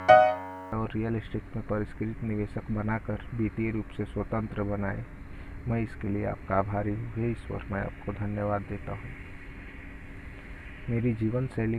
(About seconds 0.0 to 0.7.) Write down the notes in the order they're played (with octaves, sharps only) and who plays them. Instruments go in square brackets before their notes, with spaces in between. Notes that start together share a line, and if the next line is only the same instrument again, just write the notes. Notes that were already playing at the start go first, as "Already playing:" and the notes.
Already playing: [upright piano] F#2
D#5 F#5